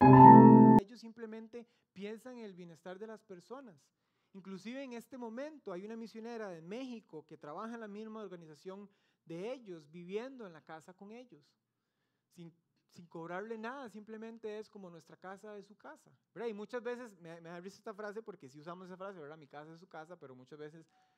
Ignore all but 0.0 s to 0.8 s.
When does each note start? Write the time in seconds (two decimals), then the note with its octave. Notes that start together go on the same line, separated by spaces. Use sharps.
0.01 C3 G#5
0.13 A5
0.24 E3 A3 A#5